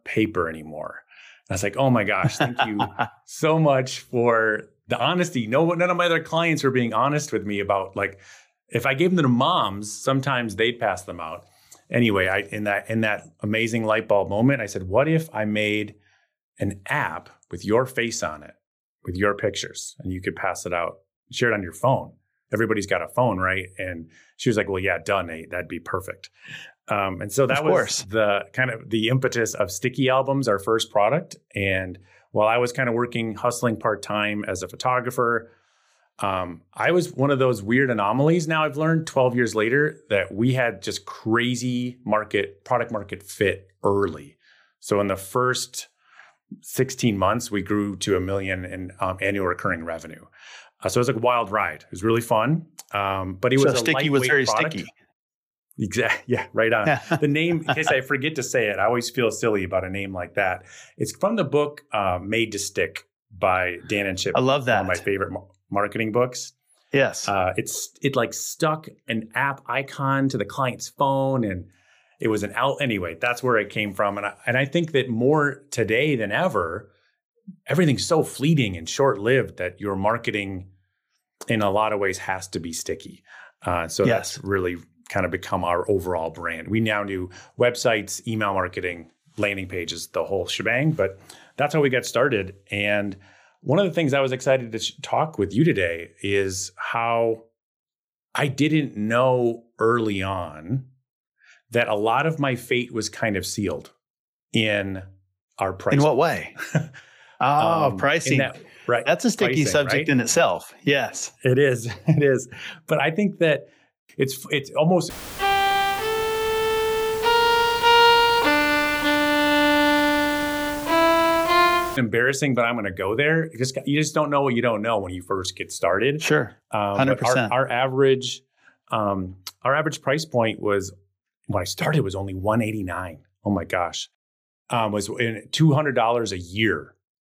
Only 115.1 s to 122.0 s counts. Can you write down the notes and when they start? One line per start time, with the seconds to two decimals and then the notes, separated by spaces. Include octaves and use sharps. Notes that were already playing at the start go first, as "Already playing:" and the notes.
115.40 G4
116.01 A4
117.23 A#4
117.83 A#4
118.44 D4
119.04 D4
120.87 E4
121.47 F4